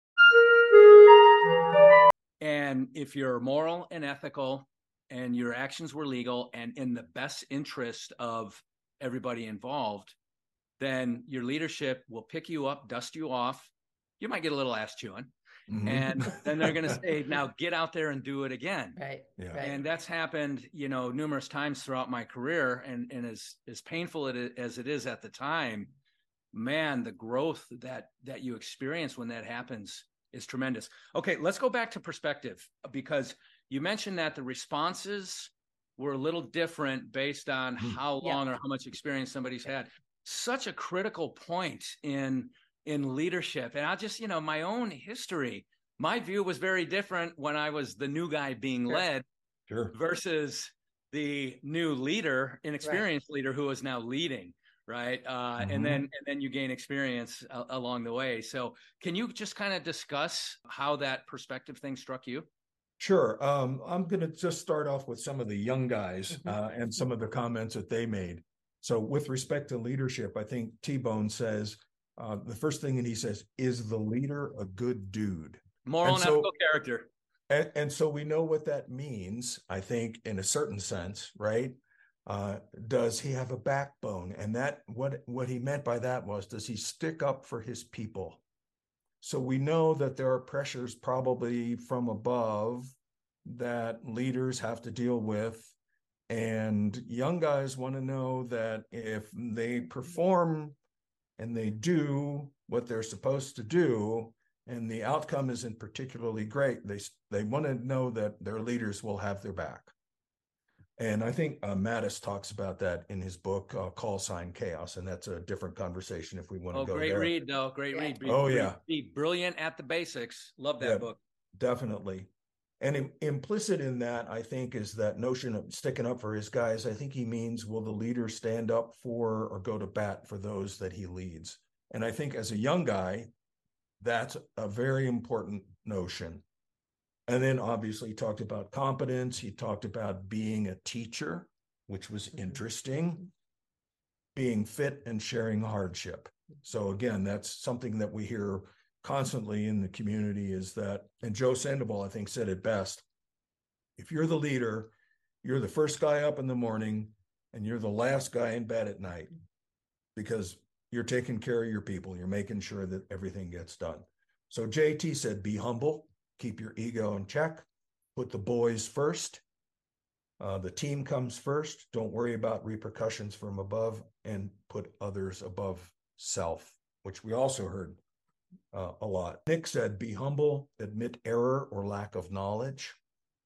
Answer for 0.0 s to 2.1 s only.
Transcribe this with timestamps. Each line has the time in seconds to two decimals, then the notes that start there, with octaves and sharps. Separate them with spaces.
0.17 F6
0.33 A#4
0.72 G#4
1.08 A#5
1.44 E3
1.73 D5
1.90 B5